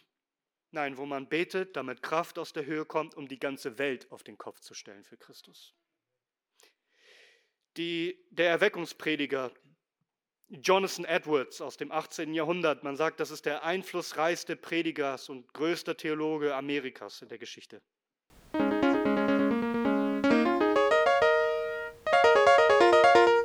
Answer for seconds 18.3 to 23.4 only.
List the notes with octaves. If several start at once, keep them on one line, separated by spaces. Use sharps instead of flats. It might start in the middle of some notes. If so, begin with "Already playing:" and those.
D#4
G#3 C#4
D#4 G#4
C#4 F4
D#4 G#4
G#3 C#4
G#3 C#4
G#3 C#4
G#3 C#4
A#3
A#3
A#3
G#3 C#4
C#4
A#3 D#4
C#4 F4
D#4 G#4
G#4 C#5
A#4 D#5
C#5 F5
A#4 D#5
D#5
C#5 F5
A#4 D#5
G#4 C#5
C#5 F5
A#4 D#5
G#4 C#5
F4 A#4
A#4 D#5
C#5 F5
F4 A#4
A#4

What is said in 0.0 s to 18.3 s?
Nein, wo man betet, damit Kraft aus der Höhe kommt, um die ganze Welt auf den Kopf zu stellen für Christus. Die, der Erweckungsprediger Jonathan Edwards aus dem 18. Jahrhundert, man sagt, das ist der einflussreichste Prediger und größter Theologe Amerikas in der Geschichte.